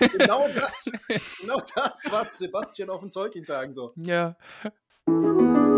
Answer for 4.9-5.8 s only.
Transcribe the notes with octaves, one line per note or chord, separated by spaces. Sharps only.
E3 A4
E3 G#4
F#4
B3
G#4
D4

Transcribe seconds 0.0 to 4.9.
genau das, genau das war Sebastian auf den Tolkien-Tagen so. Ja.